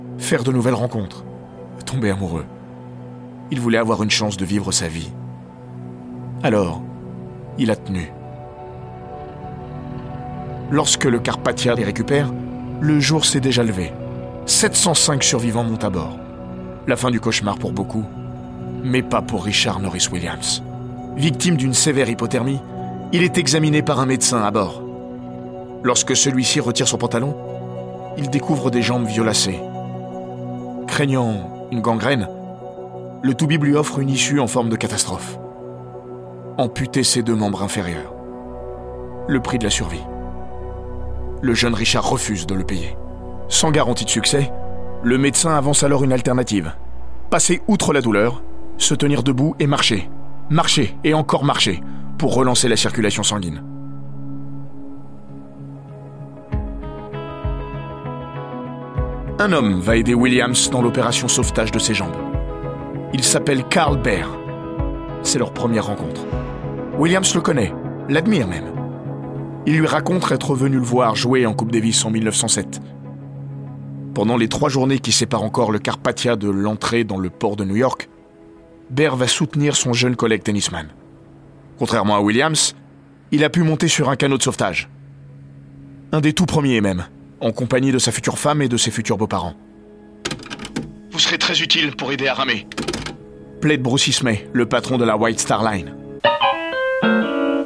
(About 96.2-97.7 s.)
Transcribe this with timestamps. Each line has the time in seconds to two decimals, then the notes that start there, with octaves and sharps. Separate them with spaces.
96.25 D5 D#5 A#5 D#6
96.41 C#5 G5 G#5 B5 C6
96.52 E4
96.72 C5
97.02 F#3 A3 A#4 C5
97.22 C#4 D4 E4 A#4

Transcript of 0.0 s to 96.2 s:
faire de nouvelles rencontres, tomber amoureux. Il voulait avoir une chance de vivre sa vie. Alors, il a tenu. Lorsque le Carpathia les récupère, le jour s'est déjà levé. 705 survivants montent à bord. La fin du cauchemar pour beaucoup, mais pas pour Richard Norris Williams. Victime d'une sévère hypothermie, il est examiné par un médecin à bord. Lorsque celui-ci retire son pantalon, il découvre des jambes violacées. Craignant une gangrène, le toubib lui offre une issue en forme de catastrophe. Amputer ses deux membres inférieurs. le prix de la survie. Le jeune Richard refuse de le payer. Sans garantie de succès, le médecin avance alors une alternative. Passer outre la douleur, se tenir debout et marcher. Marcher et encore marcher pour relancer la circulation sanguine. Un homme va aider Williams dans l'opération sauvetage de ses jambes. Il s'appelle Carl Baer. C'est leur première rencontre. Williams le connaît, l'admire même. Il lui raconte être venu le voir jouer en Coupe Davis en 1907. Pendant les trois journées qui séparent encore le Carpathia de l'entrée dans le port de New York, Baer va soutenir son jeune collègue tennisman. Contrairement à Williams, il a pu monter sur un canot de sauvetage. Un des tout premiers même, en compagnie de sa future femme et de ses futurs beaux-parents. Vous serez très utile pour aider à ramer. Plaide Bruce Ismay, le patron de la White Star Line.